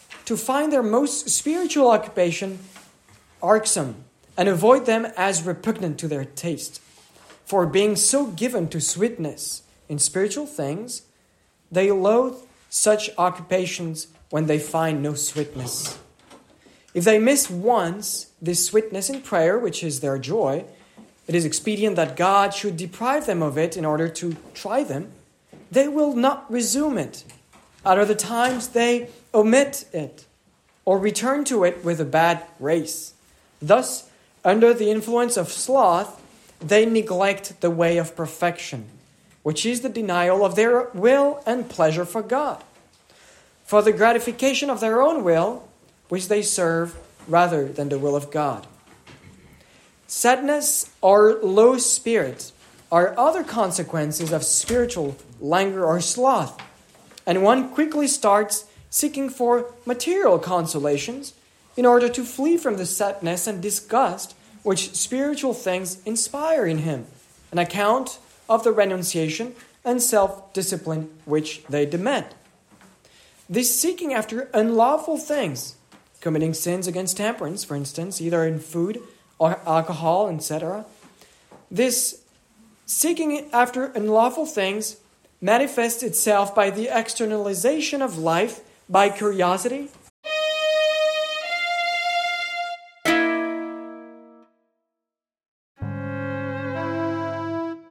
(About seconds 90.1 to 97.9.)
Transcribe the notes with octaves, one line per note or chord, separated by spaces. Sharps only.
D#5
F5
A#3 E4 D#5 E5
G#2 D3 G3 C#4 C5
E4